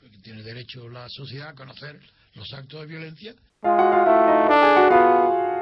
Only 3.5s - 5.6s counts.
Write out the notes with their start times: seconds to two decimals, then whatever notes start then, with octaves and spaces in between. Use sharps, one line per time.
3.64 G#3 F4 F5
3.78 F#4 F#5
3.92 F4 F5
4.06 A3 E4 E5
4.28 D#4 D#5
4.48 D4 A4 A5
4.62 G#4 G#5
4.76 F#4 F#5
4.90 B3 F4 F5